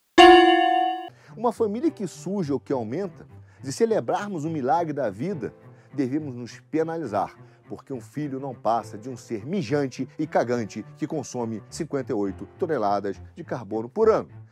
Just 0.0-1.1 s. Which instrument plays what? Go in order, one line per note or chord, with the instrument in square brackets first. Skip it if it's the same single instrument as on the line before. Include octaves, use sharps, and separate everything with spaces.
[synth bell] E4 F4 F5 F#5 F7 F#7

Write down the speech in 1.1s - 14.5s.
uma família que surge ou que aumenta, de celebrarmos o milagre da vida, devemos nos penalizar, porque um filho não passa de um ser mijante e cagante que consome 58 toneladas de carbono por ano.